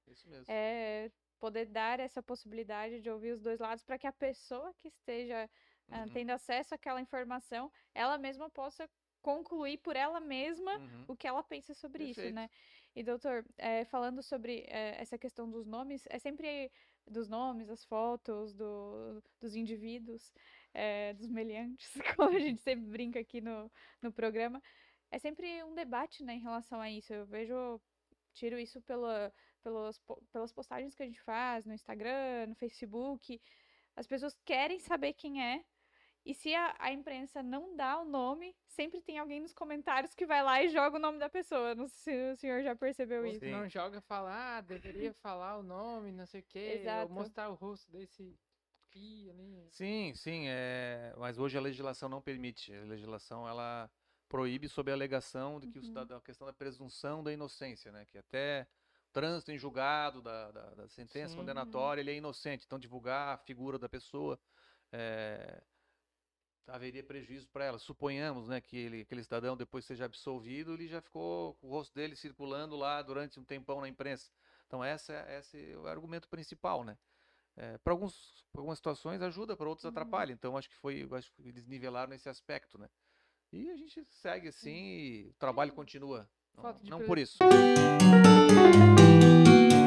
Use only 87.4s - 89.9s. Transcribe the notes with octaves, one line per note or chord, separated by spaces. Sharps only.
F#4
B3 G4
D3
F#3
A#4
D4 A4
A4
G3 G#4
F#4
F4
G#2
F4
E3 G4
B3
A#3 F#4
D3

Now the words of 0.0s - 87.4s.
isso mesmo. É poder dar essa possibilidade de ouvir os dois lados para que a pessoa que esteja ah, Uhum, tendo acesso àquela informação, ela mesma possa concluir por ela mesma uhum, o que ela pensa sobre isso, Perfeito. né? E, doutor, eh, falando sobre eh, essa questão dos nomes, é sempre dos nomes, as fotos do, dos indivíduos, eh, dos meliantes, como a gente sempre brinca aqui no, no programa, é sempre um debate, né, em relação a isso. Eu vejo, tiro isso pela, pelas, pelas postagens que a gente faz no Instagram, no Facebook. As pessoas querem saber quem é. E se a, a imprensa não dá o nome, sempre tem alguém nos comentários que vai lá e joga o nome da pessoa. Não sei se o senhor já percebeu isso. não joga, fala, ah, deveria falar o nome, não sei o quê, Exato. ou mostrar o rosto desse. Sim, sim, é... mas hoje a legislação não permite. A legislação ela proíbe sob a alegação de que o Uhum. cidadão, a questão da presunção da inocência, né? Que até trânsito em julgado da, da, da sentença Sim. condenatória, ele é inocente. Então divulgar a figura da pessoa é, haveria prejuízo para ela. Suponhamos, né, que ele, aquele cidadão depois seja absolvido, ele já ficou com o rosto dele circulando lá durante um tempão na imprensa. Então essa, esse é o argumento principal, né? para alguns, pra algumas situações ajuda, para outros Uhum. atrapalha. Então acho que foi, acho que eles nivelaram nesse aspecto, né? E a gente segue assim e o trabalho continua. Não, Falta de, não por isso.